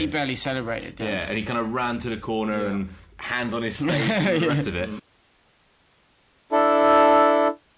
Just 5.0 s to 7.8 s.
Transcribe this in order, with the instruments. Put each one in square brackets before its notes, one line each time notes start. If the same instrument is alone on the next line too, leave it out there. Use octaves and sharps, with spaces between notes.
[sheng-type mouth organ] D4 E4 A4